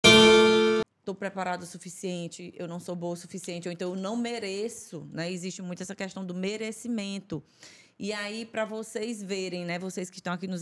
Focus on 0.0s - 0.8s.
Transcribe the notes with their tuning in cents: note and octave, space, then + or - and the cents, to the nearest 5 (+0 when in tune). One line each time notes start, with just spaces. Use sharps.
A3 +0 F4 +0 D6 +0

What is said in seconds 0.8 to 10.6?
estou preparado o suficiente, eu não sou boa o suficiente, ou então eu não mereço, né? Existe muito essa questão do merecimento. E aí, para vocês verem, né, vocês que estão aqui nos